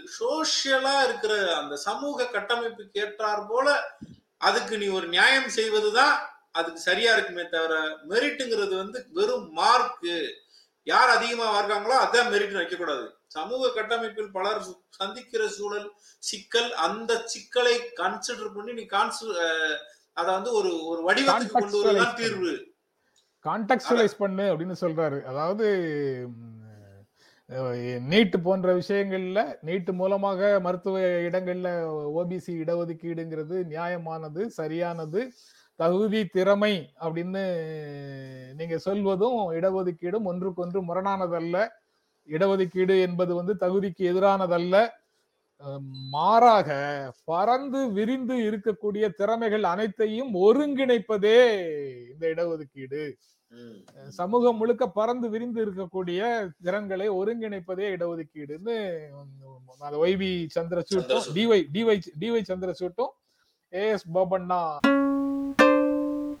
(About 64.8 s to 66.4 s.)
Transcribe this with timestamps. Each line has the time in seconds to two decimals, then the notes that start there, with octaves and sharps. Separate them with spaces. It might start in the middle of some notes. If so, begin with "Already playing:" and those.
64.84 C#4
65.59 D4 C5